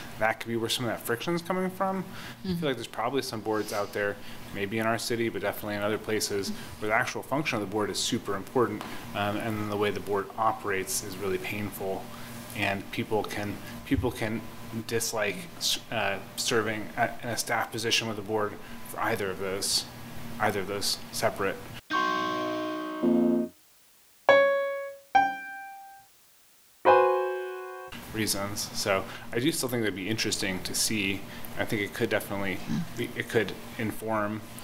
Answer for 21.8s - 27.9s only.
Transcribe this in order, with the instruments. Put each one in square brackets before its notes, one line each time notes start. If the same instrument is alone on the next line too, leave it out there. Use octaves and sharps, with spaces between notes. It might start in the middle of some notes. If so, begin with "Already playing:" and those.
[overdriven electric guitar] D#4 F#4 [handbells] C6 C#6 G6
[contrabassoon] F2 [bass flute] A#3
[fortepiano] C#5
G5
F#4 B4 C5 G#5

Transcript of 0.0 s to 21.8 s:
That could be where some of that friction is coming from. I feel like there's probably some boards out there, maybe in our city, but definitely in other places, where the actual function of the board is super important, um, and then the way the board operates is really painful, and people can people can dislike uh, serving at, in a staff position with the board for either of those either of those separate